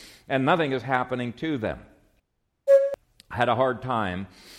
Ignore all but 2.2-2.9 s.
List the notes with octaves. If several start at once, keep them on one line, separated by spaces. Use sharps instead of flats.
C#5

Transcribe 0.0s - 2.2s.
And nothing is happening to them.